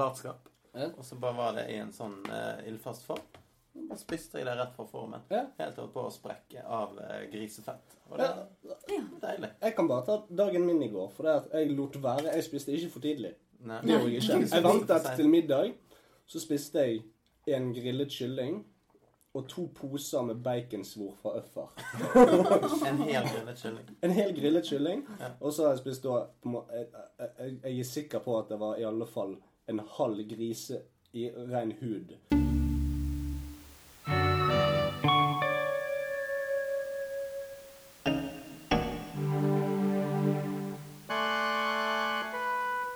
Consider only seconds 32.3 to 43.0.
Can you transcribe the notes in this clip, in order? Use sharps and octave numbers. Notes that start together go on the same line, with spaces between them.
D1 C#2 A#3 D4
F#2 D3 D4 F#4 E6
E2 G2 D5
D3 F#5 C#6
C#5 D5
C#3 D#4
A#2 G#3 D4 F#4 G#4 C#6
D3 G3
A3 D5 G#5 C6 C#6 F#6
B4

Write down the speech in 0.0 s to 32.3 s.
latskap. Ja. Og så bare var det i en sånn eh, ildfast form. Bare spiste jeg det rett fra formen. Ja. Helt holdt på å sprekke av eh, grisefett. Og det Ja. deilig. Jeg kan bare ta dagen min i går, for det at jeg lot være. Jeg spiste ikke for tidlig. Nei. Det gjorde jeg ikke. Jeg ventet til middag. Så spiste jeg en grillet kylling og to poser med baconsvor fra Øffer. En hel grillet kylling. En hel grillet kylling. Ja. Og så har jeg spist da jeg, jeg, jeg er sikker på at det var i alle fall en halv grise i ren hud